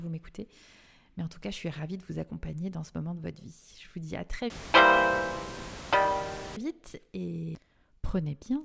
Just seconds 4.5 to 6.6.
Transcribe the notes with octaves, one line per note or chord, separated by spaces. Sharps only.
E3 G3 A#3 C5
D#3 G3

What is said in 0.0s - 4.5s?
vous m'écoutez. Mais en tout cas, je suis ravie de vous accompagner dans ce moment de votre vie. Je vous dis à très